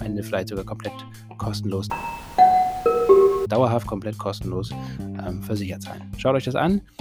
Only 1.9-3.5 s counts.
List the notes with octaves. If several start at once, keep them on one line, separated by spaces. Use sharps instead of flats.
A#5
F#5
A#4
G4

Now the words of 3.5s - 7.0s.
dauerhaft komplett kostenlos ähm, versichert sein. Schaut euch das an